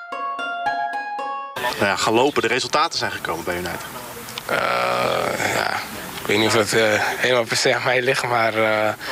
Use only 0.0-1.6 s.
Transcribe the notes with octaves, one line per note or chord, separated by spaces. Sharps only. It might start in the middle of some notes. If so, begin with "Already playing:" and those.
Already playing: F5
C#5
F5
G#5
G#5
C#5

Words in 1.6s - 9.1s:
ja, gaan lopen, de resultaten zijn gekomen bij United? Uh, ja, ik weet niet of het uh, helemaal per se aan mij ligt, maar